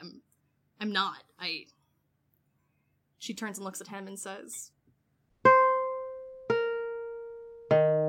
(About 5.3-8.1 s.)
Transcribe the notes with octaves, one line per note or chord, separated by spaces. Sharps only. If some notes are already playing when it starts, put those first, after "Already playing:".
C5
A#4
D#3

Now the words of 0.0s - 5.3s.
I'm. I'm not. I. She turns and looks at him and says,